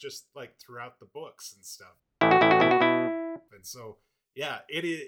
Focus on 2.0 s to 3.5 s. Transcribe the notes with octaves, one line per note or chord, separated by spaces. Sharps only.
A1 E4
F#4
A1 E4
F#4
B2 E4
F#4
B2 E4